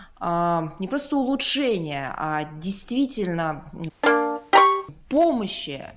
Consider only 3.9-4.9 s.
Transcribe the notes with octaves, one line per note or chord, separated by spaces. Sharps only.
A#3 D4
G4 A#5 C#6